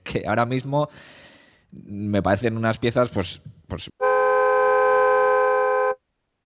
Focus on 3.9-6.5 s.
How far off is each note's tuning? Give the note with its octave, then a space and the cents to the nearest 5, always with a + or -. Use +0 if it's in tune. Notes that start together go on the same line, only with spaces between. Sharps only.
G#4 +30 C5 -35 G5 +0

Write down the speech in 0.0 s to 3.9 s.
que ahora mismo me parecen unas piezas pues, pues